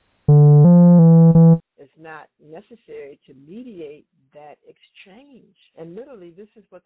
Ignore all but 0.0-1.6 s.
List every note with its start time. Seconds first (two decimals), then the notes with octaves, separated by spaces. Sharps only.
0.28 D3
0.65 F3
0.99 E3
1.35 E3